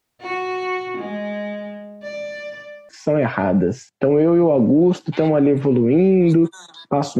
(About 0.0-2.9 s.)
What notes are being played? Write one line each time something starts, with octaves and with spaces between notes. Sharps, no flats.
F#4
G#3
D5